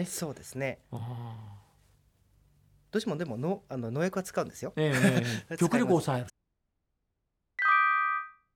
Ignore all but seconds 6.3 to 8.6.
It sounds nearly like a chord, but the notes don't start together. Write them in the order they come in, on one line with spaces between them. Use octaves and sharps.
B6 G6 D#6 D6 D7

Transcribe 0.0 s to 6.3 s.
そうですね。あどうしてもでものあの農薬は使うんですよ。ーええええ 極力抑える。